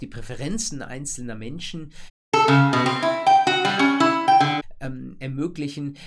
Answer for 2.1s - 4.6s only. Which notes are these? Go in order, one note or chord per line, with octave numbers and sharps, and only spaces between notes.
A4
C#3
B2
C4
E4
G5
F#4
G3
C#4
E4
G5
D3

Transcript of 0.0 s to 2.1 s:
die Präferenzen einzelner Menschen